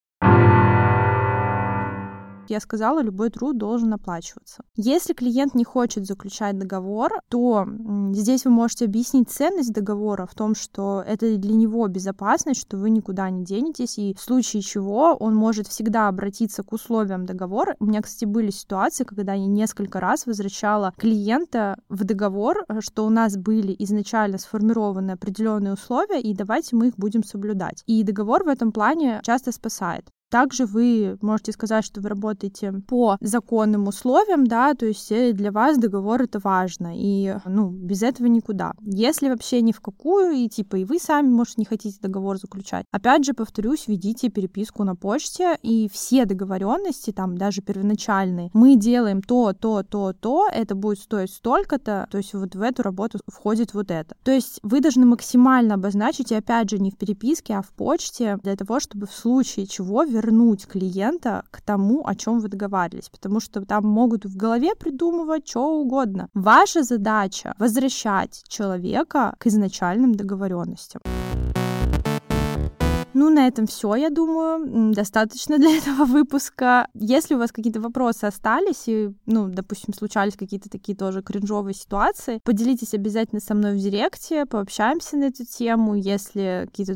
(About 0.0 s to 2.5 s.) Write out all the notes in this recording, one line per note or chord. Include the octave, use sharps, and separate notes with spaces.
G#1 G2 A#2